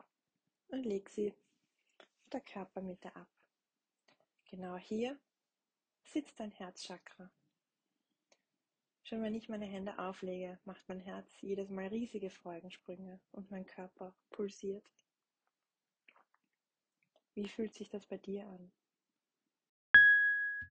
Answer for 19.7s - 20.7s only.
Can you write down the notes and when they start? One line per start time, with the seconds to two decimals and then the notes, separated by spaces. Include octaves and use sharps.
19.94 G#6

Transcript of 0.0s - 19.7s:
und leg sie der Körpermitte ab. Genau hier sitzt dein Herzchakra. Schon wenn ich meine Hände auflege, macht mein Herz jedes Mal riesige Freudensprünge und mein Körper pulsiert. Wie fühlt sich das bei dir an?